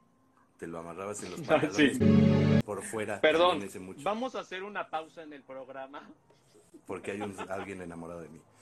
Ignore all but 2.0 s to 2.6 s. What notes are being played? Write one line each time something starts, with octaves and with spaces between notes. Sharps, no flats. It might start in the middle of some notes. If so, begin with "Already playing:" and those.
Already playing: G2 D3 F#3 A3 G#4 C#5
D5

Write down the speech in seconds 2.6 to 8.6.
por fuera. Perdón, mucho. vamos a hacer una pausa en el programa. porque hay un- alguien enamorado de mí.